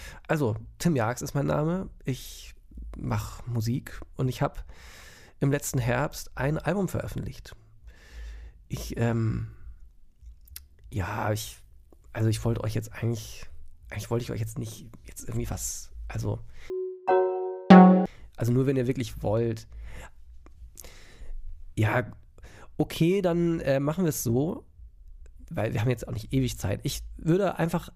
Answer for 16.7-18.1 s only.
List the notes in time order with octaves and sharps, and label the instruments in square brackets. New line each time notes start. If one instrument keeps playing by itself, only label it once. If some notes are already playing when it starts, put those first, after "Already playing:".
Already playing: [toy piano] F#4
F#4 A#4 C#5 F#5 A#5
[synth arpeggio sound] F#3 [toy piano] E4 G#4 C5 D#5 G5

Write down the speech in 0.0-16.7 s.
Also, Tim Jags ist mein Name. Ich mache Musik und ich habe im letzten Herbst ein Album veröffentlicht. Ich, ähm, ja, ich, also ich wollte euch jetzt eigentlich, eigentlich wollte ich euch jetzt nicht jetzt irgendwie was, also,